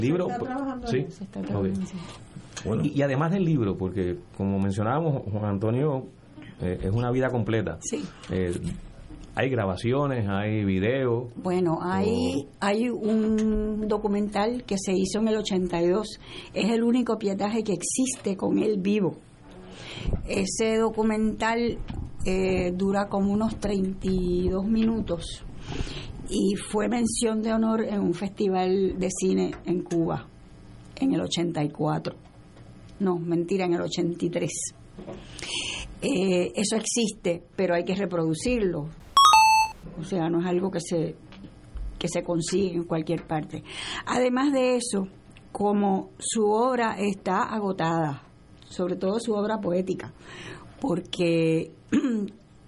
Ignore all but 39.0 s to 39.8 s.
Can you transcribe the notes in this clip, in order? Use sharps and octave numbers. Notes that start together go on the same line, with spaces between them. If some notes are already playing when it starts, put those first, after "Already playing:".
C#6
D#6
A5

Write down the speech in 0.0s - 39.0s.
libro? está trabajando sí. eso, Se está trabajando, sí. Bueno, Y, y además del libro, porque como mencionábamos, Juan Antonio eh, es una vida completa. Sí. Eh, hay grabaciones, hay videos. Bueno, hay, hay un documental que se hizo en el 82. Es el único pietaje que existe con él vivo. Ese documental eh, dura como unos 32 minutos y fue mención de honor en un festival de cine en Cuba en el 84. No, mentira, en el 83. Eh, eso existe, pero hay que reproducirlo.